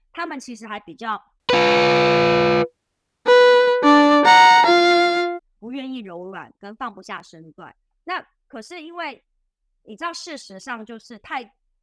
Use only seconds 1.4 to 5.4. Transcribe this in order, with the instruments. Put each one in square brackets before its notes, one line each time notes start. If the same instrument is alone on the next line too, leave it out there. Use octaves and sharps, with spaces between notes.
[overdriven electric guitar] F4 B4
[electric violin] B4
D4 D5
F#5 A#5
F4 F5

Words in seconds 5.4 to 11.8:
不愿意柔软跟放不下身段。那可是因为你知道，事实上就是太，